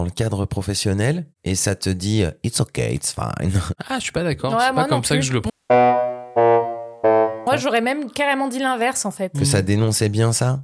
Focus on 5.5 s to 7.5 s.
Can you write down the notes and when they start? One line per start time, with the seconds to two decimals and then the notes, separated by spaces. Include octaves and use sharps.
5.70 B2
6.36 A#2
7.04 A2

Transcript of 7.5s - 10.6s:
Moi, j'aurais même carrément dit l'inverse, en fait. que ça dénonçait bien ça?